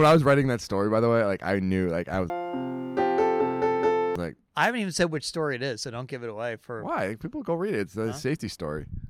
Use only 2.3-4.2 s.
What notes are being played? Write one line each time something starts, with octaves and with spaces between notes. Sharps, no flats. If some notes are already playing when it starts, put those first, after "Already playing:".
Already playing: F3 F5
C3
F3 G4
A4
C3 A4
A4
F3 A4